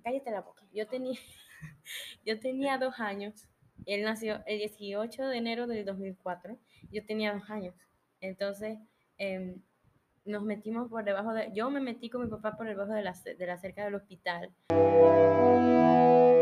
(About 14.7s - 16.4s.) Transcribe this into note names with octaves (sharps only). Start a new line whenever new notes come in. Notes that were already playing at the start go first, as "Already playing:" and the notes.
Already playing: G2 E3
E4
B3
E3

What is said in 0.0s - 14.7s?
cállate la boca, yo tenía, yo tenía dos años. Él nació el 18 de enero del 2004. Yo tenía dos años. Entonces, em, nos metimos por debajo de... Yo me metí con mi papá por debajo de la, de la cerca del hospital